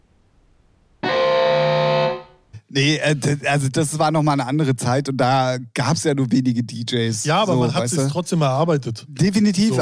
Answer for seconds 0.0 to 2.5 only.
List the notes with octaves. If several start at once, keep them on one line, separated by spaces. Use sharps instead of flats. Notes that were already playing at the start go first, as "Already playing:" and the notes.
F#4 C5